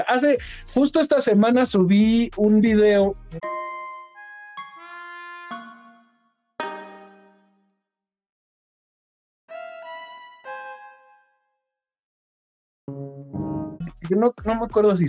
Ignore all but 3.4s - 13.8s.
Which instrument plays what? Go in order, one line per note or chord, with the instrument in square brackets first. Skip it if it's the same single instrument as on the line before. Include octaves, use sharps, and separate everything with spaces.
[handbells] F4 D#5 [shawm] C6
[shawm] G#5
[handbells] C#6 C7
[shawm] F4
[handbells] A#3 C#6 F#6
[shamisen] G3 D#4
[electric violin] E5 F5
B5
C5 G#5
[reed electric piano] C#3
[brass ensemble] A1 C#3 D#4 [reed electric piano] D2 G2